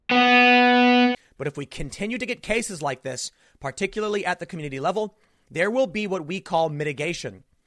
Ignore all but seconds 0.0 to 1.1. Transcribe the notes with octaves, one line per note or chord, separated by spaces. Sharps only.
B3